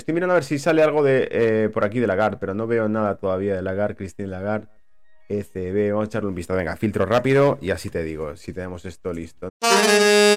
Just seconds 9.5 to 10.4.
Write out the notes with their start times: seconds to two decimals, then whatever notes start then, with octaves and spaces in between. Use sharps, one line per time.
9.63 A#3
9.70 G3
9.75 G#3
9.82 A3
9.86 G#3
9.99 G#3